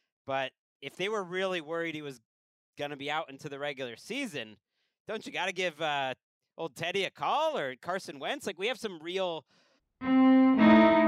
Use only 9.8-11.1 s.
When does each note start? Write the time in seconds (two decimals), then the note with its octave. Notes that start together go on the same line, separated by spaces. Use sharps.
10.02 C4
10.56 A3 D#4 E4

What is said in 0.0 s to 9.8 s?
But if they were really worried he was going to be out into the regular season, don't you got to give uh, old Teddy a call or Carson Wentz? Like we have some real